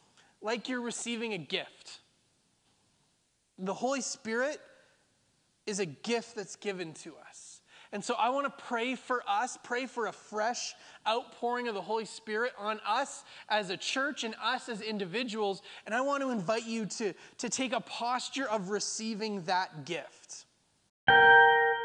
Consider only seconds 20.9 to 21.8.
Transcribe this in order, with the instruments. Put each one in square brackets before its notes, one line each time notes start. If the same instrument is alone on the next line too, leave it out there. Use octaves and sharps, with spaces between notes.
[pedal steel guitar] A#4 G5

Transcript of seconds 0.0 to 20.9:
like you're receiving a gift. The Holy Spirit is a gift that's given to us. And so I want to pray for us, pray for a fresh outpouring of the Holy Spirit on us as a church and us as individuals. And I want to invite you to, to take a posture of receiving that gift.